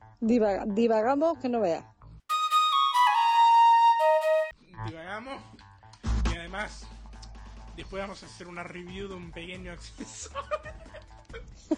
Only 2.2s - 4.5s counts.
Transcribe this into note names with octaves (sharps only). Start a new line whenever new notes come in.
D#6
D#6
C#6
B5
G#5
A#5
D#5
D#5